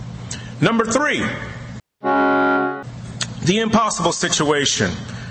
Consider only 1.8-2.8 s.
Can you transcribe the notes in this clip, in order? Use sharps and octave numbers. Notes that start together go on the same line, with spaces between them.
C#3 G#3 C#4 F#4